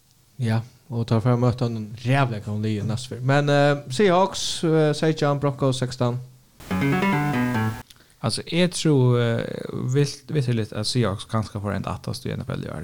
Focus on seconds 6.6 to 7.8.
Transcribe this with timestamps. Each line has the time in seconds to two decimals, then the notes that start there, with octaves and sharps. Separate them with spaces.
6.71 F#2
6.81 C#3
6.92 F#3
7.02 G3
7.12 D3
7.33 B2
7.54 A2